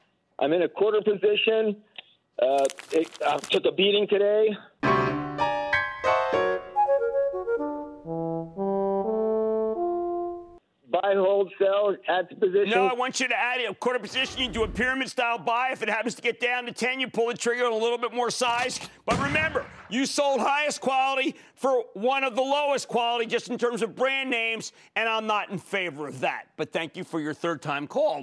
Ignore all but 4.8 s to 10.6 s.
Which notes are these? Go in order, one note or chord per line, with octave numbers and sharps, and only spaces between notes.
D2 C3 F#3 G3 G4 C#6
D3
D5 G#5 A#5
C6 G6 G#6 B6 C#7
C5 D#5 E5 F#5 A5 C#6
F#3 A#4 C#5
G#5
C#5
A#4
C#5
F#4
A#4
D4
E3
G3
A3
F4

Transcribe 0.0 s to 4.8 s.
I'm in a quarter position. Uh, it uh, took a beating today.